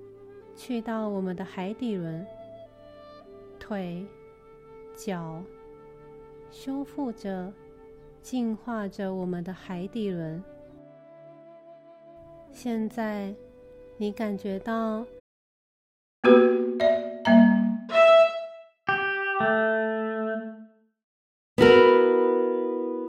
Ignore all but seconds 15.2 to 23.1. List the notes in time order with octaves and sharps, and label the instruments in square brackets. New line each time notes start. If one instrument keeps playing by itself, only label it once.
[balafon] A#3 B3 F#4 G4 B4
D5 E5
G3 A#3 E5 A#5
[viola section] E5
[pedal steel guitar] G4
A3
[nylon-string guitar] B3 E4 F#4 A#4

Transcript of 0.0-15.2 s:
去到我们的海底轮、腿、脚。修复着、净化着我们的海底轮。现在，你感觉到